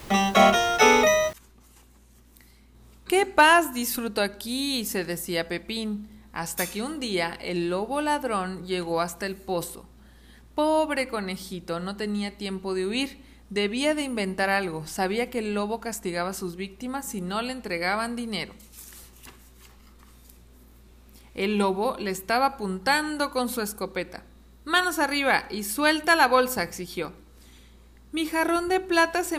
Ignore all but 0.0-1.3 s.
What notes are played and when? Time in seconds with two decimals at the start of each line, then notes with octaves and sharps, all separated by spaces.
0.11 G3 G4
0.35 D#2 D#3 G3 E4 F4 C#5
0.53 F4 A#4
0.79 B3 D4 G#4 A4 F#5 A5
1.03 D#5 B5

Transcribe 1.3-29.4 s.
¡Qué paz disfruto aquí! se decía Pepín, hasta que un día el lobo ladrón llegó hasta el pozo. Pobre conejito, no tenía tiempo de huir, debía de inventar algo, sabía que el lobo castigaba a sus víctimas si no le entregaban dinero. El lobo le estaba apuntando con su escopeta. Manos arriba y suelta la bolsa, exigió. Mi jarrón de plata se